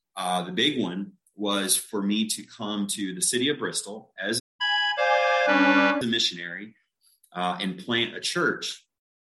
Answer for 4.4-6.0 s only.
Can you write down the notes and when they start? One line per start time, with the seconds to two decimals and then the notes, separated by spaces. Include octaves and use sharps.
4.60 G#5 B5 G#6
4.97 C5 D5 F5 G#5 G6
5.47 G3 C#4 D4 B4